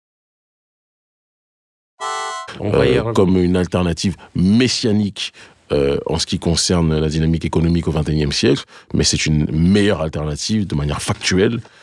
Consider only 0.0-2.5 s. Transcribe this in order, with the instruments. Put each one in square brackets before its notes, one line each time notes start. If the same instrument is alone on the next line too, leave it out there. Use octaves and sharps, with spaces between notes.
[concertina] G4 A4 [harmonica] E5 F#5 C6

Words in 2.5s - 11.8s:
euh, comme une alternative messianique euh, en ce qui concerne la dynamique économique au XXIe siècle, mais c'est une meilleure alternative de manière factuelle